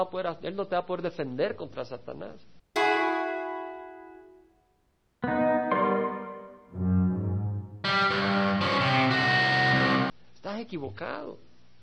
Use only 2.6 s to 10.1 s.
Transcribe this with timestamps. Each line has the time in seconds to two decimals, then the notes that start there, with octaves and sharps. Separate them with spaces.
2.76 E4 F#4 G#4
5.24 B3 D#4
5.72 G3 B3 A#4 D5 C6
6.70 F#2
7.12 G#2
7.85 G3
8.10 G2
8.61 F3 C#4
8.80 C3
9.11 C2 F#4
9.73 C2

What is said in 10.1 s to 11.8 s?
Estás equivocado.